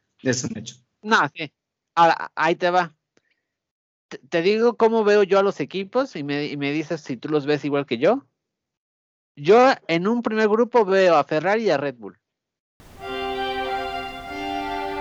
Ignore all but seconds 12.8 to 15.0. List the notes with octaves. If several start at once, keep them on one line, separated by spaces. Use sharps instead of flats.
C4 G4 F5
G5
F5
D4 G4 F5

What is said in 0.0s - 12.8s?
es un hecho. No, sí. Ahora, ahí te va te digo cómo veo yo a los equipos y me, dices si tú los ves igual que yo. Yo en un primer grupo veo a Ferrari y a Red Bull.